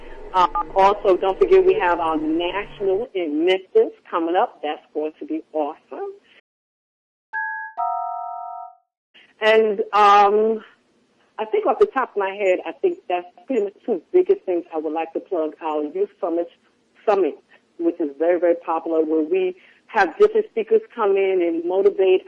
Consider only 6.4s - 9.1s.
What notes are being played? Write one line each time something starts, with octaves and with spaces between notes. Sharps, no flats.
A5 G6 G#6
F5 F#5 A#5 D#6 E6